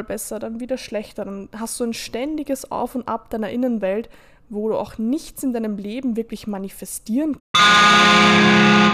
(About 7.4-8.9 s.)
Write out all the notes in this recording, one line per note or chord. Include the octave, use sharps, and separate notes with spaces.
F3 G#3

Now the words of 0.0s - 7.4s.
besser, dann wieder schlechter, dann hast du ein ständiges Auf und Ab deiner Innenwelt, wo du auch nichts in deinem Leben wirklich manifestieren